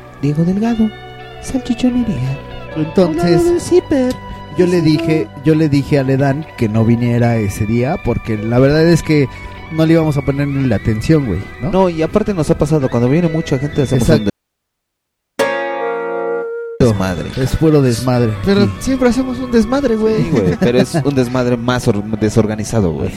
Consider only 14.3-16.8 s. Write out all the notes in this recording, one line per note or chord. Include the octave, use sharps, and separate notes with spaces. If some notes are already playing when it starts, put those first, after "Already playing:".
F3 A#3 C#4 C#5
A#4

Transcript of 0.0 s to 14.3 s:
Diego Delgado, salchichonería. Entonces, yo le dije, yo le dije a Ledán que no viniera ese día porque la verdad es que no le íbamos a poner ni la atención, güey, ¿no? No, y aparte nos ha pasado, cuando viene mucha gente hacemos Exacto.